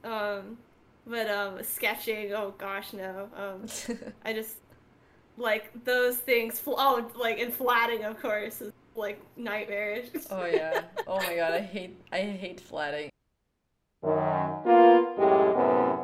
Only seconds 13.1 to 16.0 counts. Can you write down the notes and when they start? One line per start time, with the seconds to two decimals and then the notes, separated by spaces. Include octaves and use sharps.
14.04 F#2 D#3
14.65 A#3 B3 F4
15.17 F#2 A2 G#3 G4
15.55 F#2 A2 C3 B3